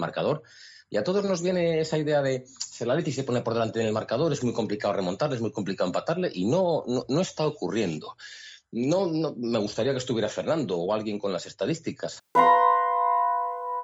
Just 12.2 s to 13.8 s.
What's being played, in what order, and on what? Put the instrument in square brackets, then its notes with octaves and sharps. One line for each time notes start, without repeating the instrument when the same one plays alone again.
[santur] B4 F5 A#5 C6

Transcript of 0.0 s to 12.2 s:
marcador y a todos nos viene esa idea de si el Atleti se pone por delante en el marcador es muy complicado remontarle, es muy complicado empatarle y no, no está ocurriendo. No, no, me gustaría que estuviera Fernando o alguien con las estadísticas,